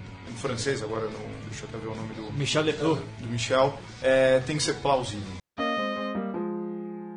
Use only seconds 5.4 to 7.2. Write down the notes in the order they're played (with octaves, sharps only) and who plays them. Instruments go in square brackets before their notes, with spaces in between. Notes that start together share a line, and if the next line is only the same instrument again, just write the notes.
[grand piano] A#3 C#4 [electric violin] D#5
[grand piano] G#3 C4
G#3 C4
G3 A#3
F3 G#3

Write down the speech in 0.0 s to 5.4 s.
um francês, agora não, deixa eu até ver o nome do, Michel Leclerc. do Michel, é, tem que ser plausível.